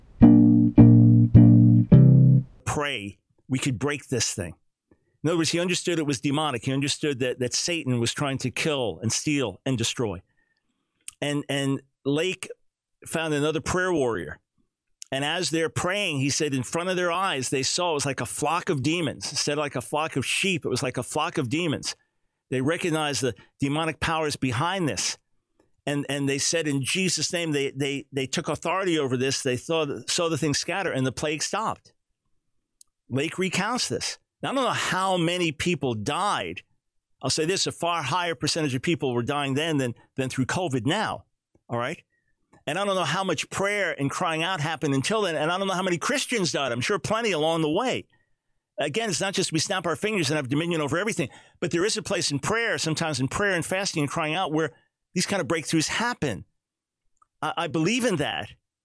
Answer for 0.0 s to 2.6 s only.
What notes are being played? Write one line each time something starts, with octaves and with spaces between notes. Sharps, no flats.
A#2 F#3 A#3 D4
A#2 F#3 A#3 D4
A#2 F#3 A#3 D4
C3 E3 G3